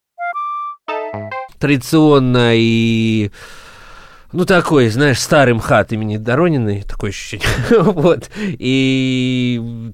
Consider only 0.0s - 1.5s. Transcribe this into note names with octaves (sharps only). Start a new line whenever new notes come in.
F5
D6
D#4 A4 E5 A5
G#2
C5 G5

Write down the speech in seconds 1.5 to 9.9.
традиционно и ну, такой, знаешь, старый МХАТ имени Дорониной, такое ощущение. вот. И,